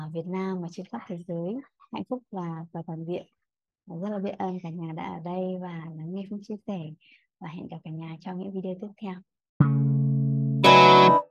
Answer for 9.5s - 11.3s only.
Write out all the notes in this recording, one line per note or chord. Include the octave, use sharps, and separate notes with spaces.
C#3 A3
E3 F#3 D4 D#4 B5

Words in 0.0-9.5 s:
Việt Nam và trên khắp thế giới hạnh phúc và và toàn diện. Rất là biết ơn cả nhà đã ở đây và lắng nghe Phương chia sẻ và hẹn gặp cả nhà trong những video tiếp theo.